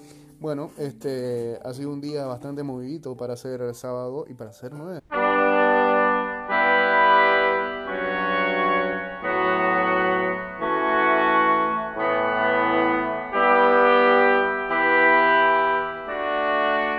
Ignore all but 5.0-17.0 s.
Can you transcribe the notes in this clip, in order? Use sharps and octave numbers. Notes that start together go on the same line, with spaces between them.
G3 B3 D4
G3 B3 E4 G4 B4
G2 F#3 C#4 F#4 C#5
A2 F#3 B3 F#4
E3 A3 C#4 F#4
A2 E3 B3
G3 B3 E4 G4
E3 B3 E4 G4 B4
A3 D4 F#4